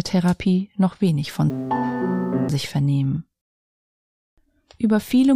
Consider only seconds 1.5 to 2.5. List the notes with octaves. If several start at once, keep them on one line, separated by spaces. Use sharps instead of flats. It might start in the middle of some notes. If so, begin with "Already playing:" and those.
Already playing: C3
B3 A5
F#3
C3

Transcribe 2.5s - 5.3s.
sich vernehmen. Über viele